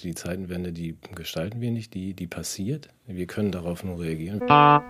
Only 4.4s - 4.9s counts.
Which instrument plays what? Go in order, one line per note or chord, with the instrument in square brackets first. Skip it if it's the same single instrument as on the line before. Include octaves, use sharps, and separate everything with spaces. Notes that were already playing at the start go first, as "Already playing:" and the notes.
Already playing: [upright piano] B3
[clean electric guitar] D3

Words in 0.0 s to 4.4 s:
Die Zeitenwende, die gestalten wir nicht, die, die passiert. Wir können darauf nur reagieren.